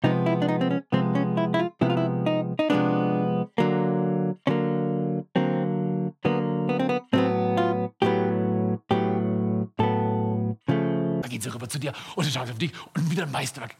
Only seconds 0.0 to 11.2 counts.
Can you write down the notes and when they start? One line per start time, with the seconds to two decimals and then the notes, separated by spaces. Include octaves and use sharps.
0.04 C3 F3 G#3 B3 D#4
0.26 E4
0.42 D4
0.49 D#4
0.61 C4
0.71 C#4
0.92 C3 F3 G#3 B3 C4
1.15 C#4
1.37 E4
1.54 E4
1.59 F4
1.81 C3 F3 G#3 B3 E4
1.90 F4
1.97 E4
2.26 D#4
2.59 D#4
2.70 C3 F3 G#3 B3 D4
3.58 D3 F#3 A#3
4.47 D3 F#3 A#3 C#4
5.36 D3 F#3 A#3 C4
6.25 D3 F#3 A#3 B3
6.69 B3
6.79 C4
6.89 B3
7.13 A2 F#3 B3 C4
7.57 F4
8.02 A2 F#3 B3 G4
8.91 A2 F#3 B3 G4
9.79 A2 F#3 B3 A4
10.68 C#3 F3 A3